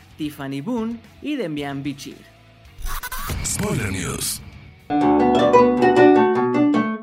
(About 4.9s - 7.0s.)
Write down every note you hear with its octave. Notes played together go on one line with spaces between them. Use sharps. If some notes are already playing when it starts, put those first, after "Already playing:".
Already playing: D3
D2
B3
E5
D2 D5
B4
B3
D2 F#4
D4 F#4
A3
B2
D4
A3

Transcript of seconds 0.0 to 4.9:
Tiffany Boone y Demian Bichir. Spoiler News.